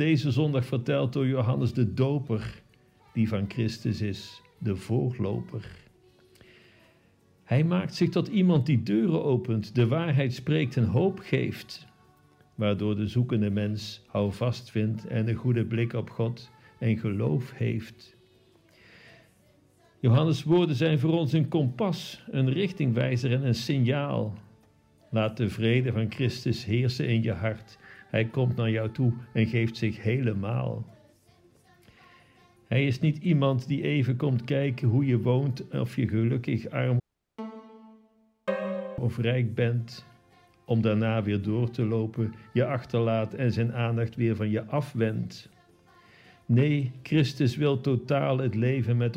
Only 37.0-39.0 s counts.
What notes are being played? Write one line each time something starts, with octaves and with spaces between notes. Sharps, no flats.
A3
G3 C5 C#5 D#5